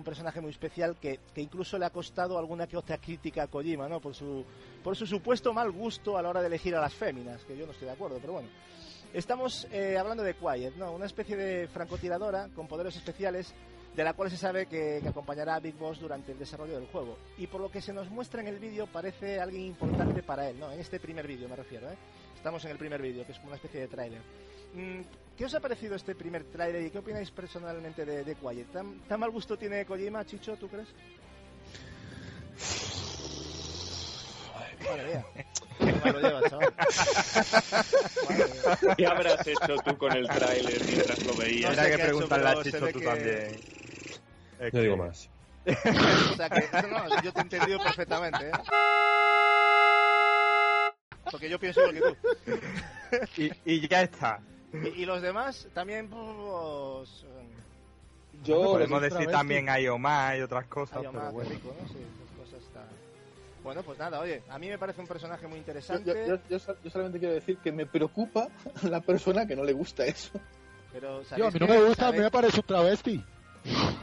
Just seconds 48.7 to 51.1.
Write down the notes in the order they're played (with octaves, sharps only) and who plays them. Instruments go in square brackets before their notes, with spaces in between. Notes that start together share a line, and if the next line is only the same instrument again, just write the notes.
[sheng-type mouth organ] G#4 F5 E6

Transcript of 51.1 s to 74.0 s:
porque yo pienso igual que tú. y, y, ya está. Y, y, los demás también, pues. Yo podemos decir también hay Omar y otras cosas, hay Omar, pero bueno. Rico, ¿no? Sí, esas cosas están. Bueno, pues nada, oye, a mí me parece un personaje muy interesante. Yo, yo, yo, yo solamente quiero decir que me preocupa la persona que no le gusta eso. Pero, Yo, a mí no me gusta, a mí me parece un travesti.